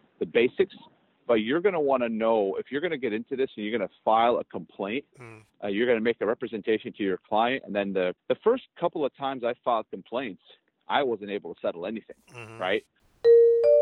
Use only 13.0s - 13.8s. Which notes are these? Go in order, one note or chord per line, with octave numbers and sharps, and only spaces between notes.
A#4
D5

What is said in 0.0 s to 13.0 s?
the basics but you're going to want to know if you're going to get into this and you're going to file a complaint, mm. uh, you're going to make a representation to your client. And then the, the first couple of times I filed complaints, I wasn't able to settle anything, mm-hmm. right?